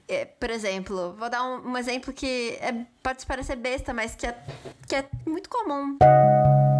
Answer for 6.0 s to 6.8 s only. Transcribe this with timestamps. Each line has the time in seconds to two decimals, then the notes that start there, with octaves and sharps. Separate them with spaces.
6.01 C#3 D#5 F#5
6.23 G#3
6.45 C#3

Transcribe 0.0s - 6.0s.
é, por exemplo, vou dar um, um exemplo que é, pode parecer besta, mas que é, que é muito comum,